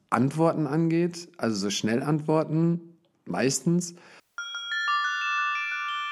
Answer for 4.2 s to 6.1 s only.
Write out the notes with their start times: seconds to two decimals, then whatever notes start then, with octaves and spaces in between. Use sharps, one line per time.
4.38 F6
4.55 F6
4.72 A6
4.88 D6
5.04 F#6
5.21 E7
5.38 F#6
5.55 D7
5.72 F#6
5.89 G7